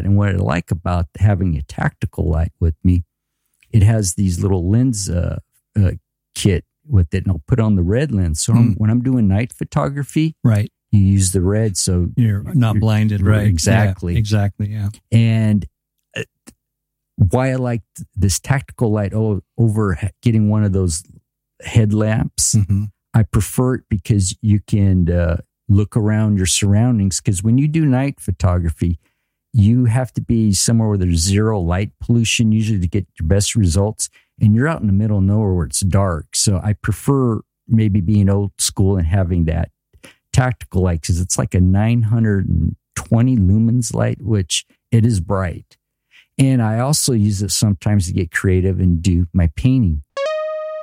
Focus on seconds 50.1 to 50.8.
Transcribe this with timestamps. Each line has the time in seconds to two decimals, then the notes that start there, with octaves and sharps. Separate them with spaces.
50.17 C#5
50.26 D#5